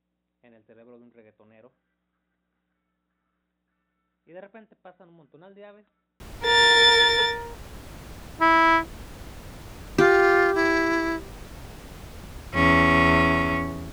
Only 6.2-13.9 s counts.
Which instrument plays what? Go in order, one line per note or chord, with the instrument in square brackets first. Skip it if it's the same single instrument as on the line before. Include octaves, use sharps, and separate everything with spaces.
[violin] A#4 A6
[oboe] E4
[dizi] F4 [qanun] G4
[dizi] E4
[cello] E2 C#4